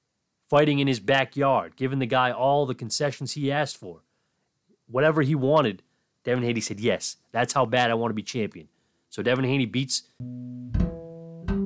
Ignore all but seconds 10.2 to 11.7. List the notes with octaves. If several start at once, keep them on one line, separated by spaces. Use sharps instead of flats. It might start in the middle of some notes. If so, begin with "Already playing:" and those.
Already playing: B2
D#3
E3
G3